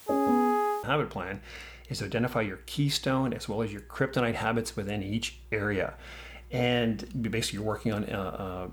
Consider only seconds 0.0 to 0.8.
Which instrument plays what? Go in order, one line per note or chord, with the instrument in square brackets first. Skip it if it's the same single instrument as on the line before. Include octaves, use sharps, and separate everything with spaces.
[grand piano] C#4 [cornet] G#4
[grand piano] B3